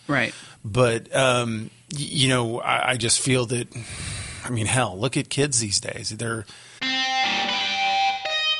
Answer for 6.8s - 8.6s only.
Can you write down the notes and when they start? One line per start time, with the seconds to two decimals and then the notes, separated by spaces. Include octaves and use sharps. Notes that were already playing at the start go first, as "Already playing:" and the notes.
6.83 C4
7.24 A#2 G3
7.49 B4 G5
8.26 D#5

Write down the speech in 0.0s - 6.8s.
Right. But um, y- you know, I, I just feel that. I mean, hell, look at kids these days. They're